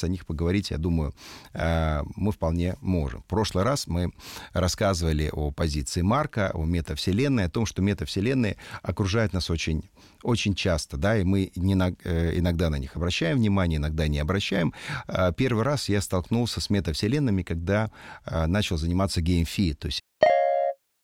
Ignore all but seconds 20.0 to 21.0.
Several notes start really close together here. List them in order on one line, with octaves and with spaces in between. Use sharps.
D#5 F5 C#5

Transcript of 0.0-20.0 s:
о них поговорить, я думаю, э, мы вполне можем. В прошлый раз мы рассказывали о позиции Марка, о метавселенной, о том, что метавселенные окружают нас очень, очень часто, да, и мы не на, э, иногда на них обращаем внимание, иногда не обращаем. А, первый раз я столкнулся с метавселенными, когда а, начал заниматься геймфи, то есть